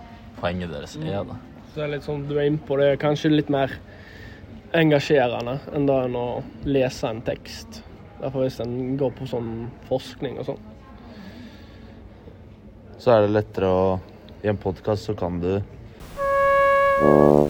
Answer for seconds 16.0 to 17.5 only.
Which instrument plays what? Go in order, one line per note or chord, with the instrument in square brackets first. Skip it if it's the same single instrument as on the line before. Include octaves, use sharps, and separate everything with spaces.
[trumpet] C#5
[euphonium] D2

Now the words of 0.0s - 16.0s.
poenget deres er. da. Så det er litt sånn du er innpå, det er kanskje litt mer engasjerende enn det enn å lese en tekst. Derfor hvis en går på sånn forskning og sånn. Så er det lettere å I en podkast så kan du